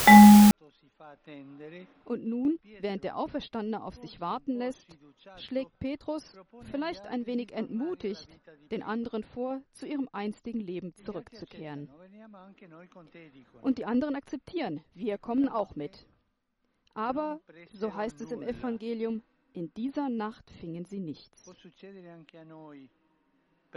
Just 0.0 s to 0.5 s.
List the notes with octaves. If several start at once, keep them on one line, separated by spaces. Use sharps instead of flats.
G#3